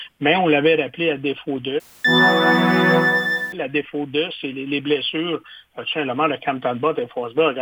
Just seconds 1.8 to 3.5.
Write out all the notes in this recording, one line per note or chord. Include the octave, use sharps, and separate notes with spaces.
E3 F#3 B3 A6